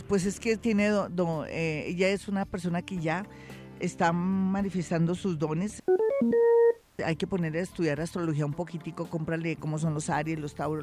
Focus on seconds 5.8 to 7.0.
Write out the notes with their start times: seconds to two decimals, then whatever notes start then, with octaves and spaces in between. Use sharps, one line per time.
5.88 F#4
5.99 A4
6.10 C#5
6.21 A#3
6.32 A#4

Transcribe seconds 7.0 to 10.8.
Hay que poner a estudiar astrología un poquitico, cómprale cómo son los Aries, los Tauros,